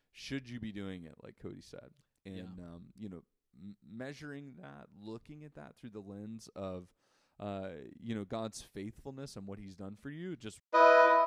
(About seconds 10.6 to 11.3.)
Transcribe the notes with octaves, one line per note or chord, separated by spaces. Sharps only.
E4 B4 D#5
E4